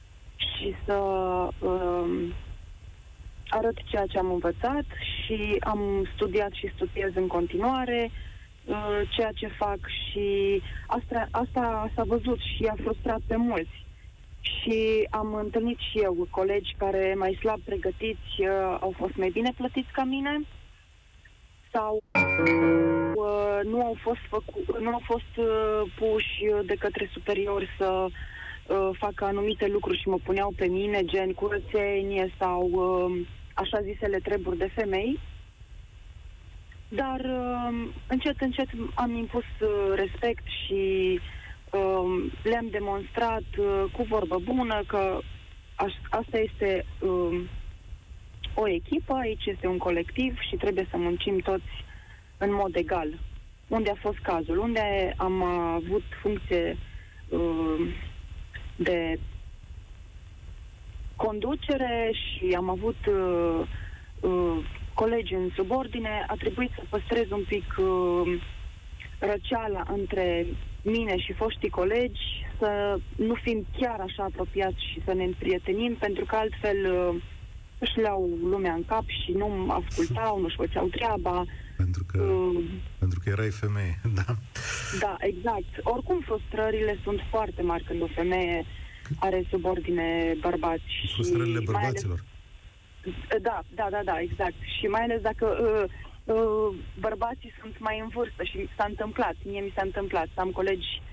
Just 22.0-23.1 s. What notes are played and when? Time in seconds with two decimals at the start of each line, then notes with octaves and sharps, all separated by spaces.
22.15 F#2 D7
22.38 E3
22.46 C#7
22.61 E3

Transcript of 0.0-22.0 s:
și să uh, arăt ceea ce am învățat și am studiat și studiez în continuare uh, ceea ce fac și asta, asta s-a văzut și a frustrat pe mulți. Și am întâlnit și eu colegi care mai slab pregătiți uh, au fost mai bine plătiți ca mine sau